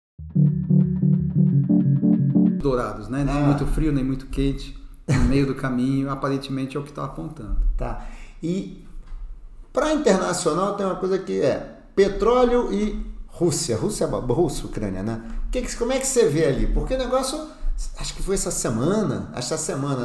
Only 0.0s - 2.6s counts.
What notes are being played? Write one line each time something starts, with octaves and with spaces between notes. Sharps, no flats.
D#2
D3 F#3
D#2
D3 F#3
D#2
D3 F#3
D#2
D3 F#3
C#3
F#3 A3 D4
C#3
F#3 A3 D4
C#3
F#3 A3 D4